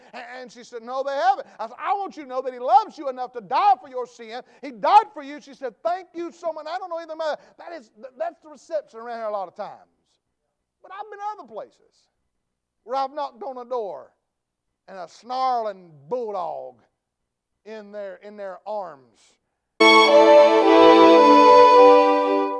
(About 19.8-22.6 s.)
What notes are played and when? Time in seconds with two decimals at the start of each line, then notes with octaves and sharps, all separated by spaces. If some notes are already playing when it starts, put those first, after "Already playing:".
Already playing: A3 E4 A4 C#6
20.10 A3 E4 A4 D5
20.65 A3 E4 G4 B4
21.20 D4 A4
21.75 D4 G4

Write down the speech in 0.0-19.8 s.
And she said, No, they haven't. I said, I want you to know that He loves you enough to die for your sin. He died for you. She said, Thank you so much. I don't know anything about that. that is, that's the reception around here a lot of times. But I've been other places where I've knocked on a door and a snarling bulldog in their, in their arms